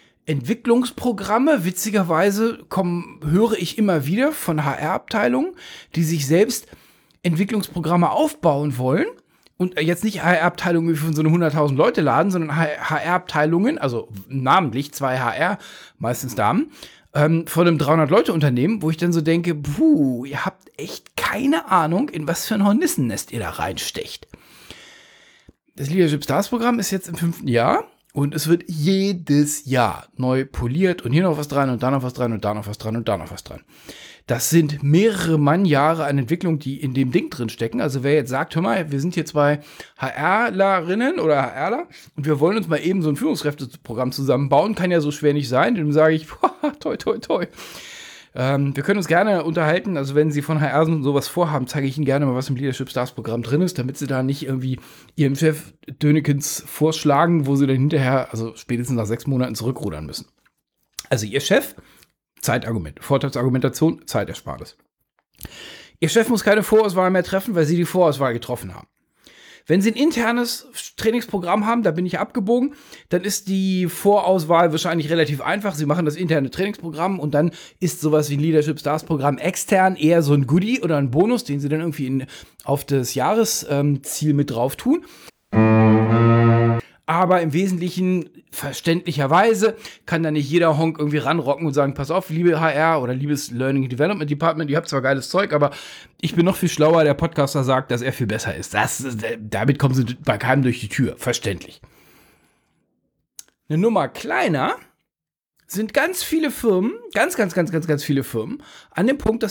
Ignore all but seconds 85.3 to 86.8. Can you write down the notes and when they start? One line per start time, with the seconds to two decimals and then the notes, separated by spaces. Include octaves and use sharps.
85.53 A2
86.08 A#2